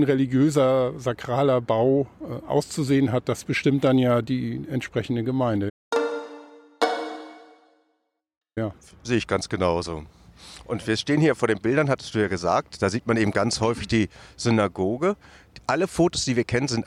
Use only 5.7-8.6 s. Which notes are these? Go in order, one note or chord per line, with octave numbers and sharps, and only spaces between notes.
D4 A#4
D#4 C#5 F#5